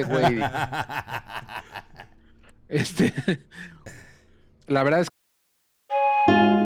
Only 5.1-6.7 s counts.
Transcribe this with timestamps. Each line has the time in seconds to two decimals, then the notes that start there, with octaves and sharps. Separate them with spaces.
5.91 C#5 G#5
6.28 G#3 F4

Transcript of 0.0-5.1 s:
güey. Este, la verdad es